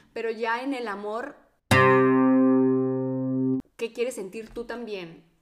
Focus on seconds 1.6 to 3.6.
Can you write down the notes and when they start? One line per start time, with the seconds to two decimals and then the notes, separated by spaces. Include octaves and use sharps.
1.71 C3